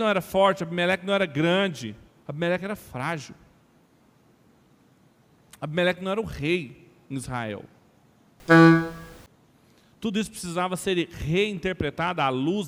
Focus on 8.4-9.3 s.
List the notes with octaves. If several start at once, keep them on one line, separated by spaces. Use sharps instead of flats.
E3